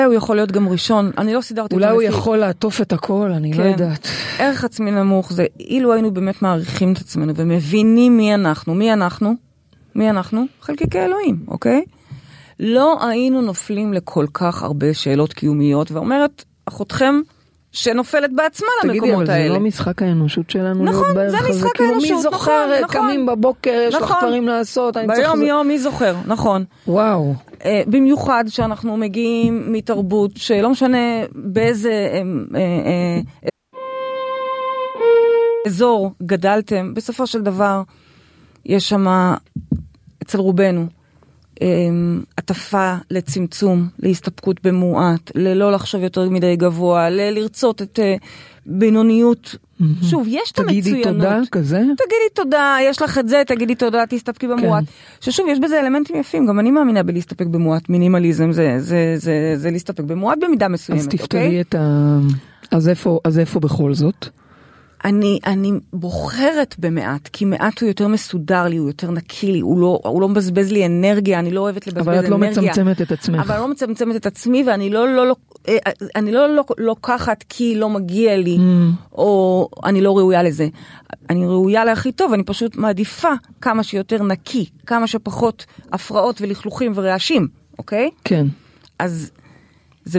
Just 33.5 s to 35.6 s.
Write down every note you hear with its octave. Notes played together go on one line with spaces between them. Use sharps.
C5
A#4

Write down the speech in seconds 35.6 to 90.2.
אזור גדלתם, בסופו של דבר יש שם אצל רובנו הטפה לצמצום, להסתפקות במועט, ללא לחשוב יותר מדי גבוה, ללרצות את בינוניות. שוב, יש את תגידי המצוינות. תודה כזה? תגידי תודה, יש לך את זה, תגידי תודה, תסתפקי במועט. ששוב, יש בזה אלמנטים יפים, גם אני מאמינה בלהסתפק במועט, מינימליזם זה, זה, זה, זה להסתפק במועט במידה מסוימת, אז אוקיי? תפתרי את ה... אז איפה, אז איפה בכל זאת? אני, אני בוחרת במעט, כי מעט הוא יותר מסודר לי, הוא יותר נקי לי, הוא לא, הוא לא מבזבז לי אנרגיה, אני לא אוהבת לבזבז אבל אנרגיה. את לא מצמצמת את עצמך. אבל אני לא מצמצמת את עצמי, ואני לא, לא, לא, אני לא, לוקחת כי לא מגיע לי, Mm. או אני לא ראויה לזה. אני ראויה להכי טוב, אני פשוט מעדיפה כמה שיותר נקי, כמה שפחות הפרעות ולכלוכים ורעשים, אוקיי? כן. אז זה